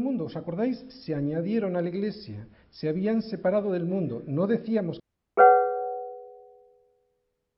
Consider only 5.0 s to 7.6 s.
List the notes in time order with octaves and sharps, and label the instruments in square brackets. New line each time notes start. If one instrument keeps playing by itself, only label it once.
[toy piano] G#4 B4 C#5 F#5